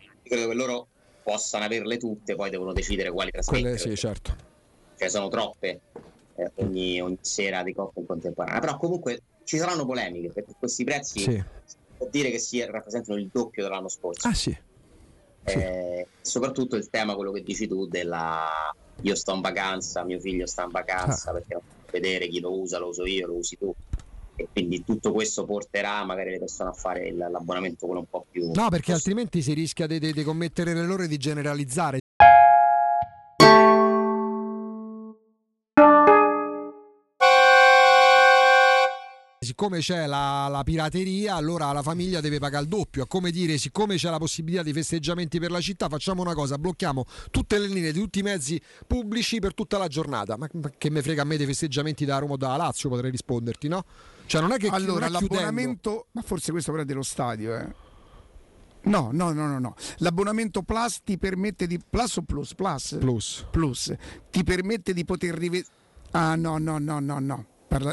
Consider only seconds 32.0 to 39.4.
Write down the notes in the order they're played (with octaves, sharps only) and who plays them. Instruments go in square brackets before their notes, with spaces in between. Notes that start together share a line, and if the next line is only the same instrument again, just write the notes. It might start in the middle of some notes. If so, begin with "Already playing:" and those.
[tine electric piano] F5 G#5
[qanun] A3 G4 C#6
[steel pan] D4
G#4
[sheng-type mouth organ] C5 F#5 G5 C#6 F#6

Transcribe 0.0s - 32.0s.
credo che loro possano averle tutte, poi devono decidere quali trasmettere. Quelle sì, certo. Cioè sono troppe eh, ogni, ogni sera di coppia in contemporanea. Però comunque ci saranno polemiche perché questi prezzi Sì. Può dire che si rappresentano il doppio dell'anno scorso. Ah sì. Eh, soprattutto il tema, quello che dici tu, della io sto in vacanza, mio figlio sta in vacanza, perché non vedere chi lo usa, lo uso io, lo usi tu. E quindi tutto questo porterà magari le persone a fare l'abbonamento quello un po' più. No, perché altrimenti si rischia di, di- di commettere l'errore di generalizzare.